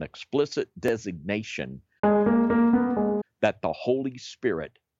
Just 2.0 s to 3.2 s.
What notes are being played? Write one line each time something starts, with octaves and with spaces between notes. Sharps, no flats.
G#3
A#3
A#3
B3
G#3